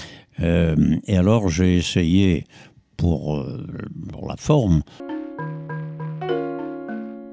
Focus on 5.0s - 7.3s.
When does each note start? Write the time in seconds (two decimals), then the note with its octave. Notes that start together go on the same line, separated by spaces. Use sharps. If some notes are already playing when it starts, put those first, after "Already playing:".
Already playing: C#4 F4
5.09 D#4
5.39 D#3
5.69 D#3
5.99 D#3
6.21 F#4
6.29 C#4 F4 A#4
6.59 D#4
6.89 A3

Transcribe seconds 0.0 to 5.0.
Euh, et alors, j'ai essayé pour, euh, pour, la forme